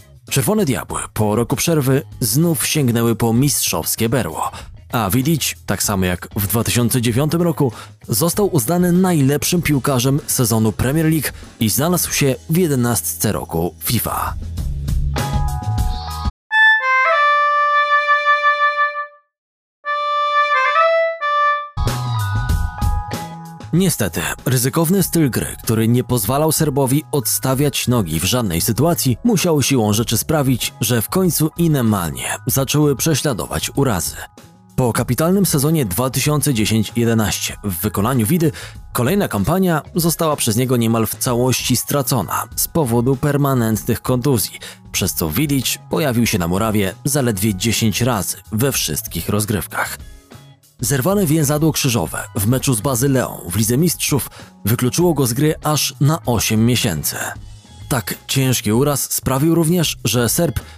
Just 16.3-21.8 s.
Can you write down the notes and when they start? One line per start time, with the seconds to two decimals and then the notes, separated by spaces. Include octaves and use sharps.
16.52 A5
16.82 C5
17.06 E5
17.13 D5
19.86 D5
20.55 C5
20.65 D5
20.76 E5
21.21 D5